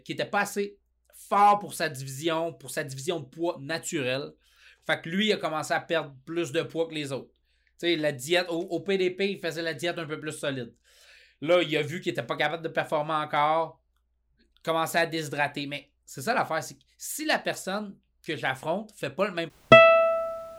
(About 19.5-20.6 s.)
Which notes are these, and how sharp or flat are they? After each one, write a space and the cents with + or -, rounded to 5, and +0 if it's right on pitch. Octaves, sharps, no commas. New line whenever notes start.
E5 +0